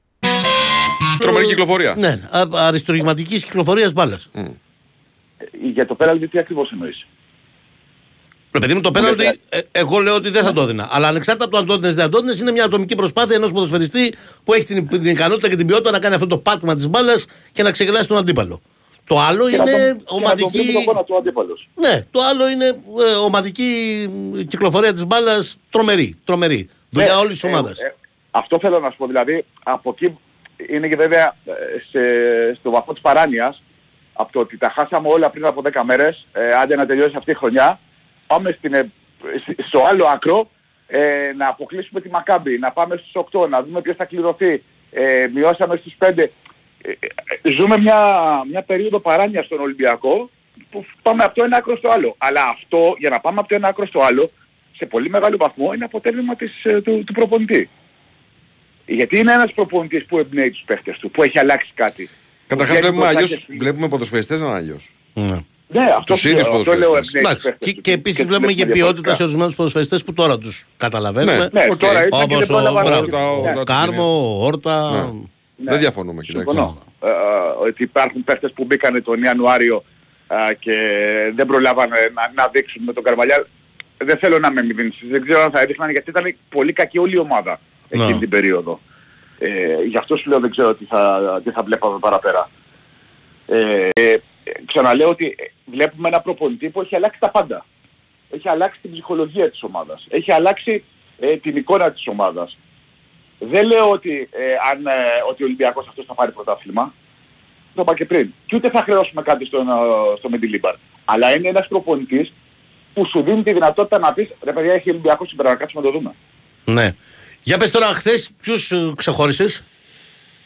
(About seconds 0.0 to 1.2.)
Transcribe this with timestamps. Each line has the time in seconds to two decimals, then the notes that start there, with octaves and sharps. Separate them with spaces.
0.23 F#3 B3
0.43 D2 C5 E5
0.70 C6
1.01 D#3 C#6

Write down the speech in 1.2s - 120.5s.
Τρομερή κυκλοφορία. Ναι, αριστουργηματική κυκλοφορίας μπάλας. Ε, Για το πέναλτι τι ακριβώς εννοείς; Ρε παιδί μου, το πέναλτι, ε, εγώ λέω ότι δεν θα το έδινα. Αλλά ανεξάρτητα από το αν το έδινες, δεν το έδινες, είναι μια ατομική προσπάθεια ενός ποδοσφαιριστή που έχει την, την ικανότητα και την ποιότητα να κάνει αυτό το πάτημα της μπάλας και να ξεγελάσει τον αντίπαλο. Το άλλο Και να είναι τον- και να τον ομαδική. βρει με τον γόνατο ο αντίπαλος. Ναι, το άλλο είναι ε, ομαδική κυκλοφορία της μπάλας τρομερή. τρομερή. Δουλειά Ναι, όλης της ε, ομάδας. ε, αυτό θέλω να σου πω. Δηλαδή, από εκεί είναι και βέβαια ε, σε, στο βαθμό της παράνοιας, από το ότι τα χάσαμε όλα πριν από 10 μέρες, ε, άντε να τελειώσει αυτή η χρονιά, πάμε στην, ε, σ- στο άλλο άκρο, ε, να αποκλείσουμε τη Μακάμπη, να πάμε στους 8, να δούμε ποιος θα κληρωθεί, ε, μειώσαμε στους 5. Ε, ε, ζούμε μια, μια περίοδο παράνοια στον Ολυμπιακό που πάμε από το ένα άκρο στο άλλο. Αλλά αυτό, για να πάμε από το ένα άκρο στο άλλο, σε πολύ μεγάλο βαθμό είναι αποτέλεσμα της, ε, του, του προπονητή. Γιατί είναι ένας προπονητής που εμπνέει τους παίχτες του, που έχει αλλάξει κάτι. Καταρχάς Που βγαίνει βλέπουμε, μπροστά αλλιώς, και- βλέπουμε ποδοσφαιριστές να είναι αλλιώς. Ναι. Ναι, αυτό, τους ίδιους αυτό λέω ποδοσφαιριστές. εμπνέει τους Εντάξει, παίχτες και, του. και επίσης τους βλέπουμε και βλέπουμε ποιότητα σε διαφορετικά. ορισμένους ποδοσφαιριστές που τώρα τους καταλαβαίνουμε. Ναι, Οκ. τώρα ήταν και Όπως δεν ο, πρόλαβα να- μπράβο, ο- Ναι. ο- ο Κάρμο, ο Όρτα. Ναι. Δεν διαφωνούμε. κοιτάξτε. Συμφωνώ. Ε, ε, ότι υπάρχουν παίχτες που μπήκαν τον Ιανουάριο α, και δεν προλάβανε να, να δείξουν με τον Καρβαλιάλ. Δεν θέλω να με μηδενίσεις. Δεν ξέρω αν θα έδειχναν γιατί ήταν πολύ κακή όλη η ομάδα εκείνη Ναι. την περίοδο. Ε, γι' αυτό σου λέω δεν ξέρω τι θα, τι θα βλέπαμε παραπέρα. Ε, ε, ξαναλέω ότι ε, βλέπουμε ένα προπονητή που έχει αλλάξει τα πάντα. Έχει αλλάξει την ψυχολογία της ομάδας. Έχει αλλάξει ε, την εικόνα της ομάδας. Δεν λέω ότι, ε, αν, ε, ότι ο Ολυμπιακός αυτός θα πάρει πρωτάθλημα. Το είπα και πριν. Και ούτε θα χρεώσουμε κάτι στον, ε, στο Μεντιλίμπαρ. Αλλά είναι ένας προπονητής που σου δίνει τη δυνατότητα να πεις ρε παιδιά έχει Ολυμπιακός σήμερα να κάτσουμε να το δούμε. Ναι. Για πες τώρα χθες ποιους ξεχώρισες;